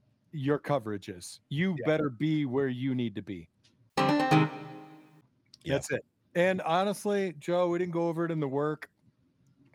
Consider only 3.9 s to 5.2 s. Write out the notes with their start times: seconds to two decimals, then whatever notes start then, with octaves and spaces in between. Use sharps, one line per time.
3.97 F2 D3 G3 C4
4.09 D4
4.20 C4
4.31 C3 D#3 G#3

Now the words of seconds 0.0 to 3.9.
your coverages. You yeah. better be where you need to be.